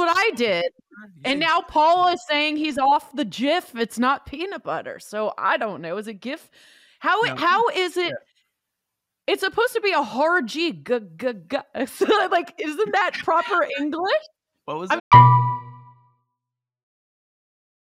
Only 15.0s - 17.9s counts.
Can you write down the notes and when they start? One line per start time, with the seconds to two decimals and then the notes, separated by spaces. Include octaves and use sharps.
15.12 B2 B5 D6